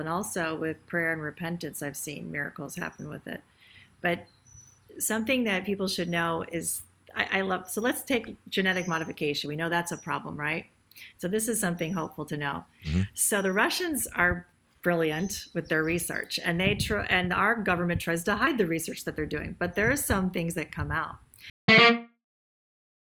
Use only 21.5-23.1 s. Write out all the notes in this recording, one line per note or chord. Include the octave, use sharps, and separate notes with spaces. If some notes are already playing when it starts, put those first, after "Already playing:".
A3
A#3